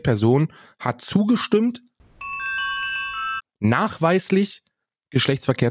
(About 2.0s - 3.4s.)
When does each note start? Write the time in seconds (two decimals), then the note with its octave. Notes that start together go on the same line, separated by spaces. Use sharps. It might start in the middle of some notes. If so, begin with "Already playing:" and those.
2.21 C#6 E7
2.33 E7
2.40 G6
2.46 E7
2.58 C#6 F#7
2.71 F#7
2.77 G6
2.83 E7
2.95 C#6 E7
3.14 E6 G6